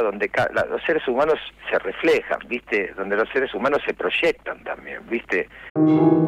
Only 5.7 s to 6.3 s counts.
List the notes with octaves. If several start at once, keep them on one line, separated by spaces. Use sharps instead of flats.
D#3
E3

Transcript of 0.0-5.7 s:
donde los seres humanos se reflejan, ¿viste? Donde los seres humanos se proyectan también, ¿viste?